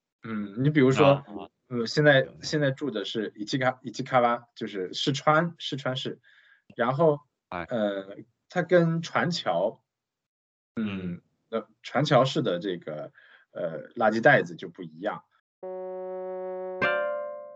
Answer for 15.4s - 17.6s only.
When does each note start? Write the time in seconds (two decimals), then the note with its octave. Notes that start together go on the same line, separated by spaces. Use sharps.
15.63 F#3
16.82 C5 D5 F5